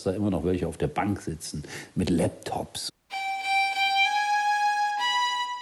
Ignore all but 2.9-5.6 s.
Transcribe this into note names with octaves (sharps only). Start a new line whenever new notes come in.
G5
G5
G5
G#5
B5